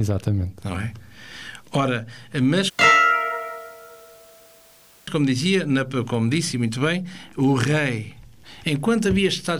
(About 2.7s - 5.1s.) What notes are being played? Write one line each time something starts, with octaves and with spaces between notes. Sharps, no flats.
A#4 E5 F5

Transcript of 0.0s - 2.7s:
Exatamente. Não é? Ora, mas